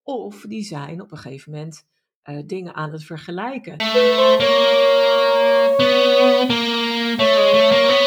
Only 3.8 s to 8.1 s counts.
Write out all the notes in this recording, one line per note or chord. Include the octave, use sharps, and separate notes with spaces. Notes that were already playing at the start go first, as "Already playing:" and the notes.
Already playing: A3
B4
C5
A#3 C#5
B3
A#3
A3 C#5
G#3
A3
A#3
B3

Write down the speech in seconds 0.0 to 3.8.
Of die zijn op een gegeven moment uh, dingen aan het vergelijken.